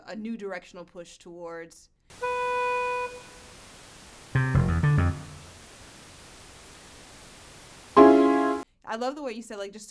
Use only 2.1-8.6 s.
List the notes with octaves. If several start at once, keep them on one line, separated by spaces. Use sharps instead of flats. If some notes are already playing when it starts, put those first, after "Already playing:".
B4
C3
F1
E2
D3
F2
C#4 E4 F4 G#4 C6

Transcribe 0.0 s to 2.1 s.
a new directional push towards